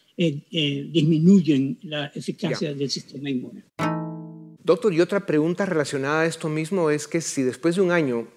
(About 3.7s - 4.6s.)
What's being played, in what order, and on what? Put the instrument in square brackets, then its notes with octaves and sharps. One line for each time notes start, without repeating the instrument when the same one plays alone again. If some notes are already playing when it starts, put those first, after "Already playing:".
[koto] E3 A3 D#4